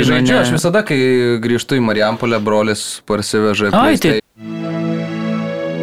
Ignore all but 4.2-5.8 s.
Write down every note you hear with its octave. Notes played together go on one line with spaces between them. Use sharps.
A2 E3 E5
C#5
E2 E3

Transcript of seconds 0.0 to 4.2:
nu, žaidžiu, ne- aš visada, kai grįžtu į Marijampolę, brolis parsiveža. Ai, tai